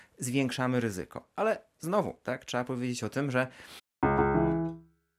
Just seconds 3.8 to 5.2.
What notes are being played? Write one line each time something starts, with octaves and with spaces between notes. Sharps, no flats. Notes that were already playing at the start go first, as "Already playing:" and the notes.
C#2
C#2
E3